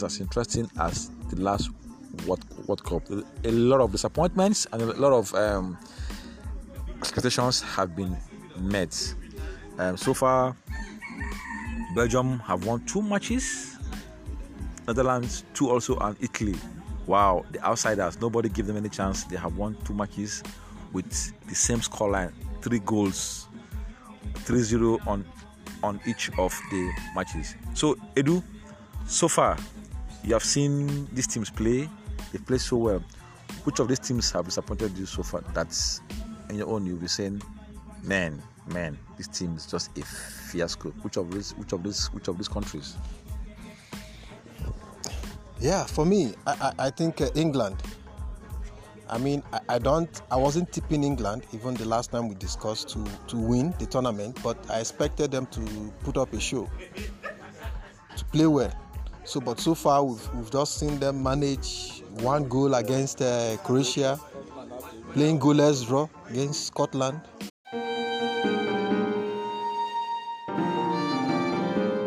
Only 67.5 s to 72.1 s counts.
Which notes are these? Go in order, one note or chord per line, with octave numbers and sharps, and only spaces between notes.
A#3 G5
A#3
A#3
G#3
G3
G#3
A#5
G3
F3 A#5
D#3
D3 D5
C3
F3 D5
G3
C5
G#3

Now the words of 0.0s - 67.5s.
as interesting as the last World, World Cup. A lot of disappointments and a lot of um, expectations have been met. Um, so far, Belgium have won two matches, Netherlands two also, and Italy. Wow, the outsiders, nobody gave them any chance. They have won two matches with the same scoreline, three goals, 3-0 on on each of the matches. So Edu, so far you have seen these teams play. They play so well. Which of these teams have disappointed you so far? That's in your own. You'll be saying, man, man, this team is just a fiasco. Which of these? Which of these? Which of these countries? Yeah, for me, I, I, I think uh, England. I mean, I, I don't, I wasn't tipping England even the last time we discussed to to win the tournament, but I expected them to put up a show, to play well. So, but so far we've we've just seen them manage one goal against uh, Croatia, playing goalless draw against Scotland.